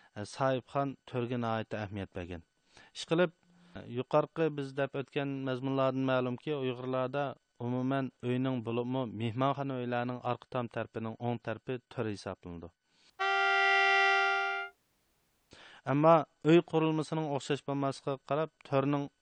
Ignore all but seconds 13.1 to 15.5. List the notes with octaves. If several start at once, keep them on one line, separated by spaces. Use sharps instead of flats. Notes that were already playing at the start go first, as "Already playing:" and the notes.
G4 F5